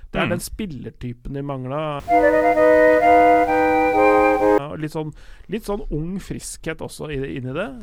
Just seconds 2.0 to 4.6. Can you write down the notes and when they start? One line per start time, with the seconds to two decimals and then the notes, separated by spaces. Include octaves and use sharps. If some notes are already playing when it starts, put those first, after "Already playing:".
2.09 D#4 B4 F5
2.20 D5
2.32 D#5
2.43 F5
2.54 D#4 B4 D#5
3.00 D#4 B4 F5
3.46 D#4 B4 G5
3.93 D#4 G#4 C5
4.38 D#4 G#4 C5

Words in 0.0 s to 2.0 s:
Det er Mm. den spillertypen de mangla.